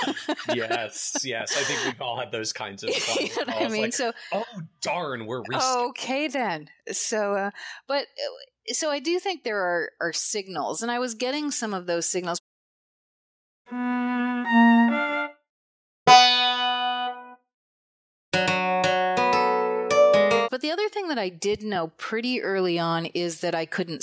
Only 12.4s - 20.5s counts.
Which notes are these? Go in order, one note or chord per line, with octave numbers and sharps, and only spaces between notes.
B3
A#3 A#5
D4 F5
B3
F#3
F#3
F#3
B3
A4
D5
G#3
A#3